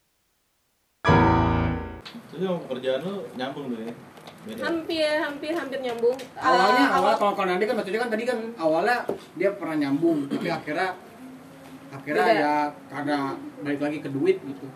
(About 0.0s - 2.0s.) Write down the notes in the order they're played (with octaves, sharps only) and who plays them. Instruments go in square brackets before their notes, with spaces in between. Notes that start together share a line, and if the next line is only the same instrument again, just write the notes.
[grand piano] A1 E2 A#4 B5 D6 G#6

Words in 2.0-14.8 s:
Terus yang pekerjaan lu nyambung tuh ya? Beda. hampir hampir hampir nyambung awalnya Ah, awal kalau kalau nanti kan maksudnya kan tadi kan awalnya dia pernah nyambung tapi akhirnya akhirnya Beda. ya karena balik lagi ke duit gitu.